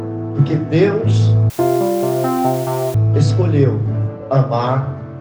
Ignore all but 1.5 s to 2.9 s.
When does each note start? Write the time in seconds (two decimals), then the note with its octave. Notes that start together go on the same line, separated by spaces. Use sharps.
1.58 C3 F4
1.80 G3
2.02 C3
2.24 C4
2.44 C3
2.66 C3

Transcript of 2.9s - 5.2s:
escolheu amar